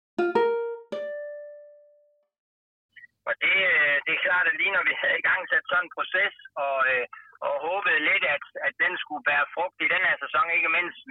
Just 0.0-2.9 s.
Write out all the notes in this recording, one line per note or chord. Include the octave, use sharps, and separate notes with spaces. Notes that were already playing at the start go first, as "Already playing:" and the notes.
F4
A#4
D5